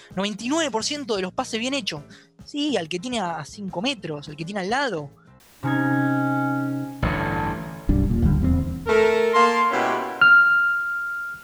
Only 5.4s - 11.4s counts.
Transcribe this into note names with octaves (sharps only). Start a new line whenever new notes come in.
C3 C#4 D#4 G#6
A1 G2 D3
F#1 B1 G3 D4
E1 A#2
D1 C#2 D3 G3
D1 E2 B3 C4
A3 A4 A#4
A#3 A5 C6
B2 G#3 C#4 E4 G4
F6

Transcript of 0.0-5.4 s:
99% de los pases bien hechos. Sí, al que tiene a 5 metros, al que tiene al lado.